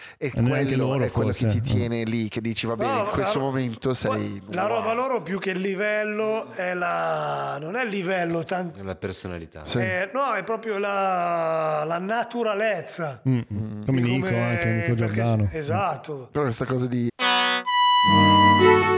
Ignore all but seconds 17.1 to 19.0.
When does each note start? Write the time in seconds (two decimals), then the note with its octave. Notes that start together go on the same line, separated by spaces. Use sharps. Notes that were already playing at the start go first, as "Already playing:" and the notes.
17.21 F#3 B3
17.68 B5
18.05 G2 D#3 A#3
18.56 F#4 A4